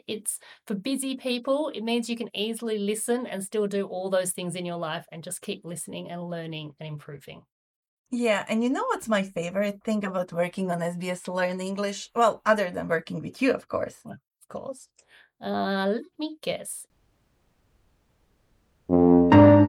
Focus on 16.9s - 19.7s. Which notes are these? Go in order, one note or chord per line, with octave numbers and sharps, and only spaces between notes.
F2
G#2 D4 A#5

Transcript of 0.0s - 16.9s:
It's for busy people. It means you can easily listen and still do all those things in your life and just keep listening and learning and improving. Yeah, and you know what's my favorite thing about working on SBS Learn English? Well, other than working with you, of course. Of course. Uh, let me guess.